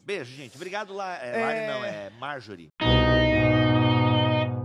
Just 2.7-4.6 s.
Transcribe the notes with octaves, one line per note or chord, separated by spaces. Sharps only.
C2 B2 D#4
G#2 B2